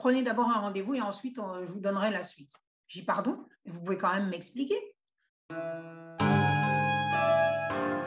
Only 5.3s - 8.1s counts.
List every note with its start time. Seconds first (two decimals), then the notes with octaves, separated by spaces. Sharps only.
5.50 E3
6.20 G#2 D3 G5 G#5
6.63 C5
7.11 A#2 D5 E5
7.70 G2 A#2 F3 C5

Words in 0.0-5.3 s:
Prenez d'abord un rendez-vous et ensuite je vous donnerai la suite. J'ai pardon, vous pouvez quand même m'expliquer,